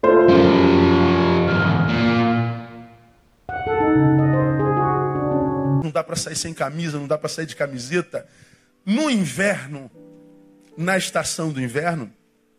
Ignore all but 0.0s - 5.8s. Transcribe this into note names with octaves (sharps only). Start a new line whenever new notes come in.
A3 F4 C5
F#2 F3 G4
E2 G#2 F6
A#2
F#5
A4
D#4
C#3
D#5
C5
G#4
F#4
D4
C#4
C#3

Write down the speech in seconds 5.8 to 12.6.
não dá para sair sem camisa, não dá para sair de camiseta. No inverno, na estação do inverno,